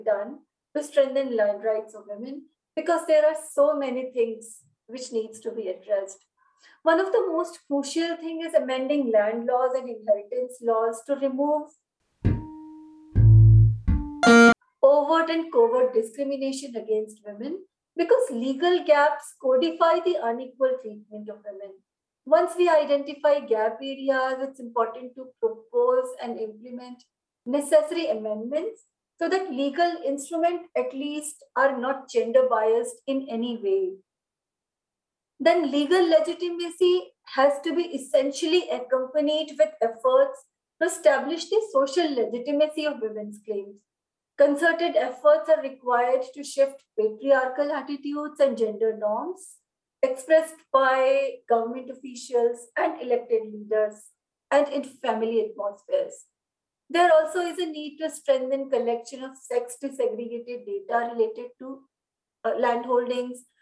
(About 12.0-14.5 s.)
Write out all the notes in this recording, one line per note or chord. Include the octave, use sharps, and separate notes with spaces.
D#4
A1
D4
A#3 F5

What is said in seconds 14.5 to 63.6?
overt and covert discrimination against women because legal gaps codify the unequal treatment of women. Once we identify gap areas, it's important to propose and implement necessary amendments so that legal instruments at least are not gender biased in any way. Then legal legitimacy has to be essentially accompanied with efforts to establish the social legitimacy of women's claims. Concerted efforts are required to shift patriarchal attitudes and gender norms expressed by government officials and elected leaders and in family atmospheres. There also is a need to strengthen collection of sex disaggregated data related to uh, land holdings,